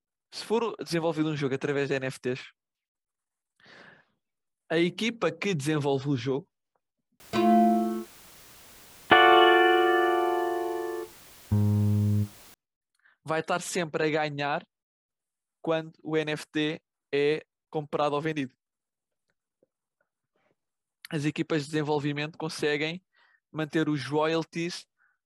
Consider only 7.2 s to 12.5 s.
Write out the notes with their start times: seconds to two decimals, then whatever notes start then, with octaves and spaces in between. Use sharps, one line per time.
7.33 A3 E4 F4
9.11 F4 F#4 A4 D5 F#5
11.52 G#2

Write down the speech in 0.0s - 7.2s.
se for desenvolvido um jogo através de NFTs, a equipa que desenvolve o jogo